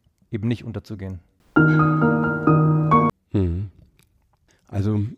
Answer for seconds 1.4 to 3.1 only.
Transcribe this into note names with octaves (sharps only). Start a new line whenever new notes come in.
D#3 F6
D#6
A#3 F6
F6
D#3 D#6
A#3 C#6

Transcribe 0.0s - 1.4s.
eben nicht unterzugehen.